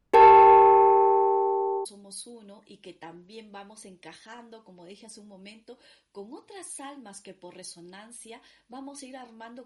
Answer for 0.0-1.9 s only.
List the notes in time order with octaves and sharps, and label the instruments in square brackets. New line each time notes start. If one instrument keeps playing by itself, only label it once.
[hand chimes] G4 A#4 G5 A5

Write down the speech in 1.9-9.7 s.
somos uno y que también vamos encajando, como dije hace un momento, con otras almas que por resonancia vamos a ir armando